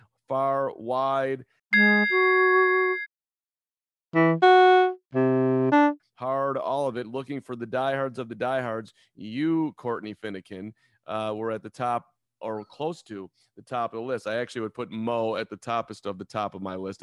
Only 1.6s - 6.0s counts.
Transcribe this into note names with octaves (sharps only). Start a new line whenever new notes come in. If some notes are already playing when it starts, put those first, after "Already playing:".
G#3 G#6 C7
F#4
E3
F#4
C3
D4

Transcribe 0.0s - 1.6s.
far, wide,